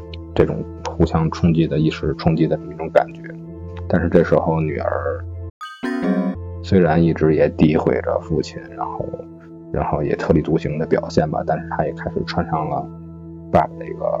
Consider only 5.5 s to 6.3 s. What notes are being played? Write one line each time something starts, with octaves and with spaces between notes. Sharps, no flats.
D#6 G6 F#7
B3 C#4 F#4 G6 A6 A#6
F#3 G3 C4 G#4 D#5